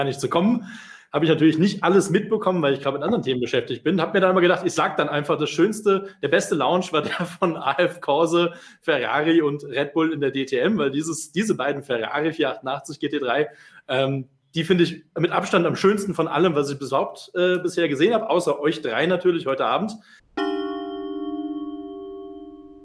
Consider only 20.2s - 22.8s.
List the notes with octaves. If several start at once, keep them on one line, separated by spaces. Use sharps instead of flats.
D4 D#4 G4 F5 C#6 G7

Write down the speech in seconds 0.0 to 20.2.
nicht zu kommen. Habe ich natürlich nicht alles mitbekommen, weil ich gerade mit anderen Themen beschäftigt bin. Habe mir dann immer gedacht, ich sage dann einfach, das schönste, der beste Launch war der von AF Corse, Ferrari und Red Bull in der DTM, weil dieses, diese beiden Ferrari 488 GT3, ähm, die finde ich mit Abstand am schönsten von allem, was ich überhaupt äh, bisher gesehen habe, außer euch drei natürlich heute Abend.